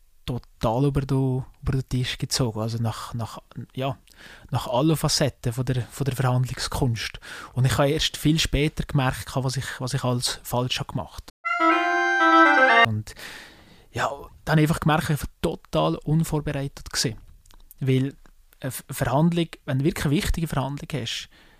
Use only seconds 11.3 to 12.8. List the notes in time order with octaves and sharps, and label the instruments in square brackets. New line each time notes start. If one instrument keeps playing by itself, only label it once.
[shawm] F5
[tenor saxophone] E4
[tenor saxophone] F4 [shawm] G5
[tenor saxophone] E4
E4
D4
C4
[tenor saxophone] A#3 [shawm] A#5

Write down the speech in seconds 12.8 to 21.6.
Und ja, dann einfach gemerkt, ich war total unvorbereitet gewesen. Weil eine Verhandlung, wenn du wirklich eine wichtige Verhandlung hast,